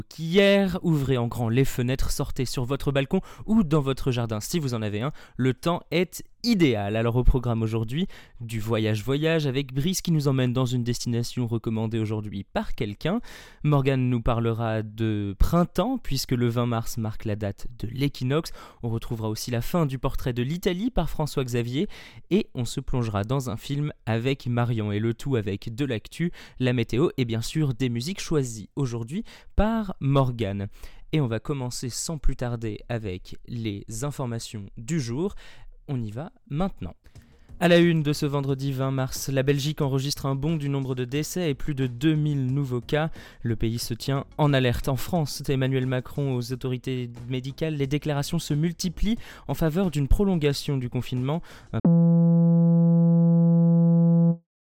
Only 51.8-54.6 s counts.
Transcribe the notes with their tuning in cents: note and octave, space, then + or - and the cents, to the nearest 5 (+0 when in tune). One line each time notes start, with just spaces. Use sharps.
E3 +35